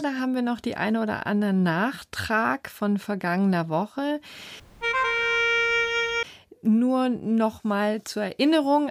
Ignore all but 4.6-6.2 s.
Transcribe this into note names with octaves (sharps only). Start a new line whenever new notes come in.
A#4
C5
A#4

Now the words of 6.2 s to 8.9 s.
Nur noch mal zur Erinnerung.